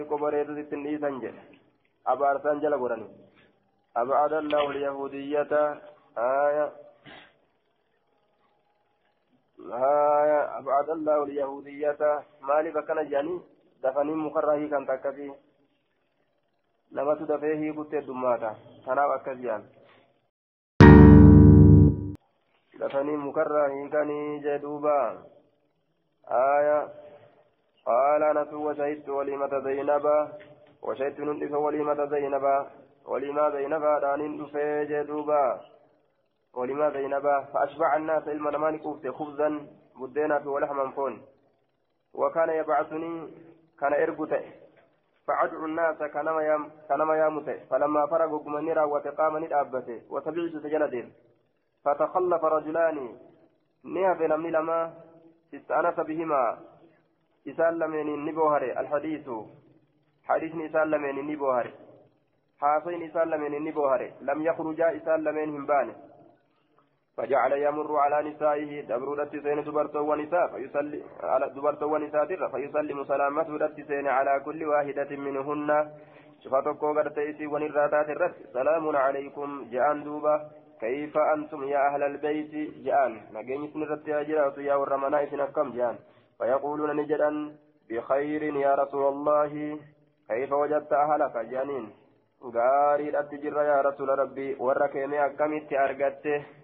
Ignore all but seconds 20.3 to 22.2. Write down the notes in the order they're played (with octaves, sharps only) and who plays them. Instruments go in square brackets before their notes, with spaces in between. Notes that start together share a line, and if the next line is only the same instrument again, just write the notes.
[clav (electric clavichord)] D2 A#5 [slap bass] G2 D#3 G3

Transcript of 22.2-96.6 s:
دفني مكرهي كان جدوبا. آية. قال أنس وشهدت وليمة زينب وشهدت نندف وليمة زينب ولما زينب دان فيج دوبا ولما زينب فأشبع الناس علما نمان كوفت خبزا بدينا في ولحما فون. وكان يبعثني كان إرقته فأدعو الناس كنما يام كنما يامته فلما فرغوا قمني راوت قام ندابته وتبعت سجلد فتخلف رجلان نهف نمني لما استأنس بهما. إسان لمن النبوهر الحديث. حديث إسان لمن النبوهر حاصين إسان لمن لم يخرجا إسان لمن همبان فجعل يمر على نسائه دبرودت سين دبرتو ونساء فيصلي على دبرتو ونساء فيسلم سلامته دت سين على كل واحدة منهن. شفتكو قد تيسي ونراتات الرس سلام عليكم جان دوبا. كيف أنتم يا أهل البيت؟ جان نجيني سنرت يا جرات يا ورمنا إسنكم جان فيقولون نجدا بخير يا رسول الله. كيف وجدت أهلك جانين. jirra yaa rasuula rabbii warra kee mee akkamitti argatte